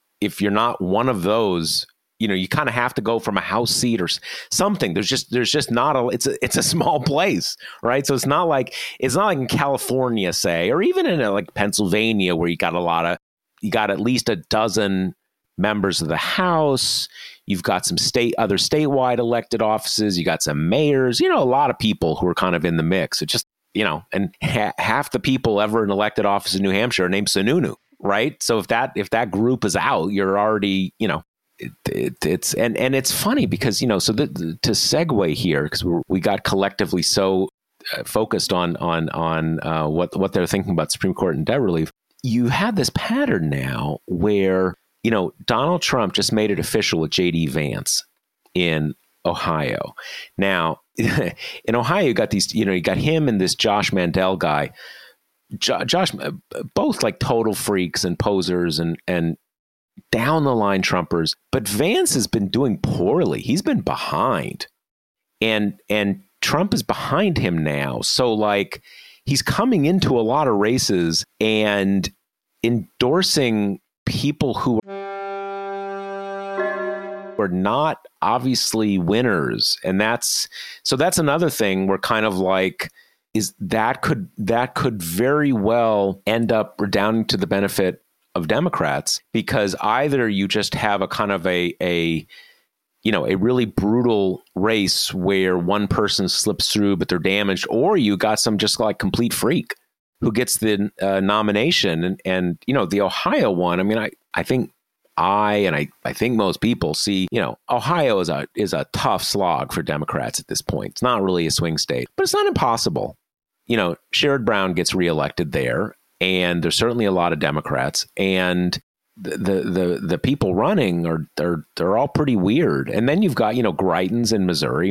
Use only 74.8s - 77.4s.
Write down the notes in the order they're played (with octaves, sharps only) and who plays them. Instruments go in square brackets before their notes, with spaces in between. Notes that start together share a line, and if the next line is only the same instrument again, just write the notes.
[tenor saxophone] G3
[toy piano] F#4 D#5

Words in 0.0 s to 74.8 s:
if you're not one of those you know you kind of have to go from a house seat or something. There's just there's just not a it's a it's a small place right? So it's not like it's not like in california say or even in a, like pennsylvania where you got a lot of you got at least a dozen members of the house You've got some state, other statewide elected offices. You got some mayors. You know, a lot of people who are kind of in the mix. It just you know, and ha- half the people ever in elected office in New Hampshire are named Sununu, right? So if that if that group is out, you're already you know it, it, it's and and it's funny because you know so the, the, to segue here because we got collectively so uh, focused on on on uh, what what they're thinking about Supreme Court and debt relief. You have this pattern now where you know Donald Trump just made it official with J.D. Vance in Ohio. Now in Ohio, you got these you know you got him and this Josh Mandel guy. Jo- Josh, uh, both like total freaks and posers and and down the line Trumpers. But Vance has been doing poorly. He's been behind, and and Trump is behind him now. So, like, he's coming into a lot of races and endorsing people who